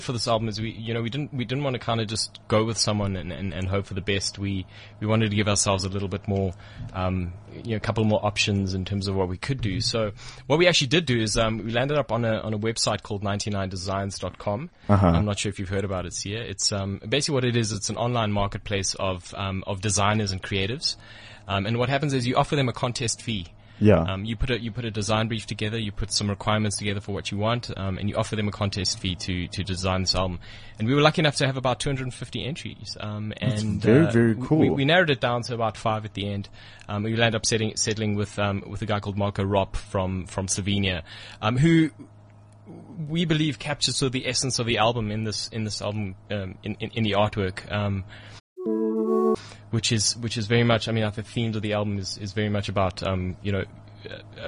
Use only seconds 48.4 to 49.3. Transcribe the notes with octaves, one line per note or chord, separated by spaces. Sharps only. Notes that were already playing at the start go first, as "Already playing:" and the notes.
F#4
A3 E4
E4
F#4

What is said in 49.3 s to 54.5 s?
which is which is very much. I mean, the themes of the album is, is very much about um, you know uh,